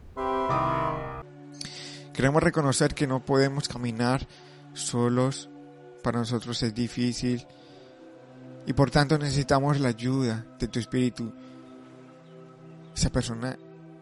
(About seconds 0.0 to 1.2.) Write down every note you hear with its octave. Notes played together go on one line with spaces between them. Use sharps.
C4 G4 B4 E5 C6
C2 D#3 D6 D#6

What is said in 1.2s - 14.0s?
Queremos reconocer que no podemos caminar solos, para nosotros es difícil y por tanto necesitamos la ayuda de tu Espíritu. Esa persona